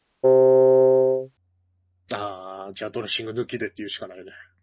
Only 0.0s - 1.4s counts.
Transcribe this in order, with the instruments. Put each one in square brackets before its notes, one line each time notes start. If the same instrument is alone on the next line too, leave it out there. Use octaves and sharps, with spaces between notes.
[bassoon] C3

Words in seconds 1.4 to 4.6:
ああ、じゃあドレッシング抜きでっていうしかないね。